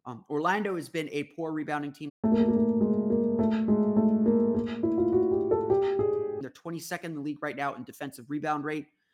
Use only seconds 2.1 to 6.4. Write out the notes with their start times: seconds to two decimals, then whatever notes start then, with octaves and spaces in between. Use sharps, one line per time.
2.24 A3
2.32 A#3
2.40 A3
2.48 A#3
2.57 A3
2.81 G#3
3.10 A#3
3.39 A3
3.68 G#3
3.97 A3
4.26 A#3
4.54 A#3
4.83 E4
4.98 F4
5.12 F#4
5.31 G4
5.51 A4
5.70 G4
5.99 G#4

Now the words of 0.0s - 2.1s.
Um, Orlando has been a poor rebounding team.